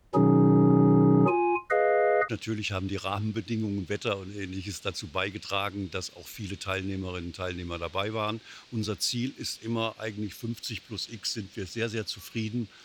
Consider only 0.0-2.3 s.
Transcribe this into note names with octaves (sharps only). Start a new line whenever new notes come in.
B2 D#3 F#3 C#4 D#4 G#4
F4 G#5
G#4 B4 D#5 F5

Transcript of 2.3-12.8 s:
Natürlich haben die Rahmenbedingungen, Wetter und ähnliches dazu beigetragen, dass auch viele Teilnehmerinnen und Teilnehmer dabei waren. Unser Ziel ist immer eigentlich 50 plus X sind wir sehr, sehr zufrieden,